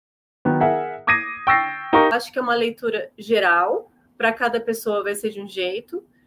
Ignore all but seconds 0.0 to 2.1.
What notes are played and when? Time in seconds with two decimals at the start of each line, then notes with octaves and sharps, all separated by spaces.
0.45 D#3 F#3 B3
0.60 G#4 A#4 E5 F#5
1.07 D6 D#6 G#6 A#6 C7 D#7
1.47 G5 C#6 E6 A6 A#6 C7
1.93 D#4 G4 A#4 F5 A#5 C#6